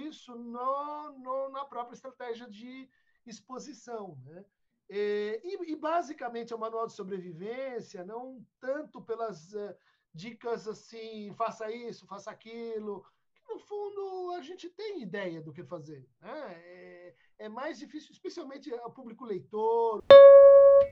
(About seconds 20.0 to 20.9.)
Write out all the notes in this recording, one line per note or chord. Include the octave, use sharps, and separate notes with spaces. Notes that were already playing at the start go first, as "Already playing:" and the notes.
C#5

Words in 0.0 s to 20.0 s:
isso no, no na própria estratégia de exposição. Né? É, e, e, basicamente, é um manual de sobrevivência, não tanto pelas. Uh, dicas assim, faça isso, faça aquilo, que no fundo a gente tem ideia do que fazer. Né? É, é mais difícil, especialmente o público leitor,